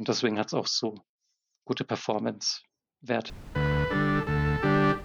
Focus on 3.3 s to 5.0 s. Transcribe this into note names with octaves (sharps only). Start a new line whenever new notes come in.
D2 B4
D3 G3 D4 A4
D2 A4
D3 G3 D4 G4